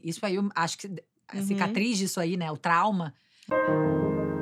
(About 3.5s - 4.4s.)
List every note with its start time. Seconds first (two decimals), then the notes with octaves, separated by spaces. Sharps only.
3.51 D#4 C5
3.67 D#3
3.84 F2
4.01 G#3
4.17 D#4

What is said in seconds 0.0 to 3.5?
Isso aí, eu acho que a Uhum. cicatriz disso aí, né? O trauma